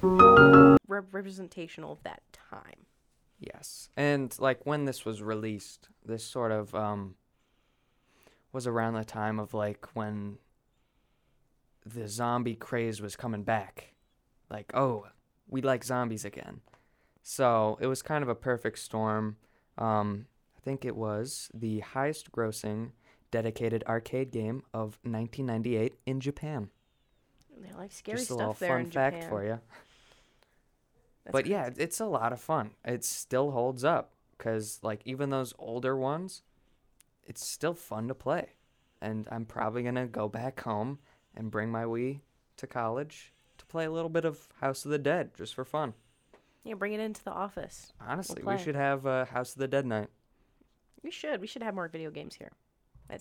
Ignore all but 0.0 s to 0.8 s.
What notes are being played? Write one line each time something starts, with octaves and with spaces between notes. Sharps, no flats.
F#3
A#3 D#6
C#3 F6
C#4 E6